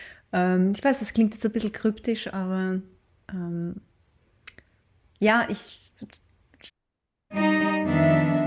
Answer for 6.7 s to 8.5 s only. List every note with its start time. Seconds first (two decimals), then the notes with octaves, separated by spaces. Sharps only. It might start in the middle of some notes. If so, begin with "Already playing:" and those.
7.35 G3 D#4 D#5
7.85 F2 D#3 B3 D4 E5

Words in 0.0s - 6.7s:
Ähm, ich weiß, das klingt jetzt ein bisschen kryptisch, aber ähm, ja, ich